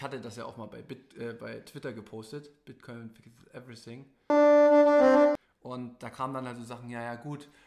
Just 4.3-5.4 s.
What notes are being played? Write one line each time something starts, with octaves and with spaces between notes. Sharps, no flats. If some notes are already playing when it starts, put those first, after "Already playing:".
Already playing: D4
D4
D4
C4
D4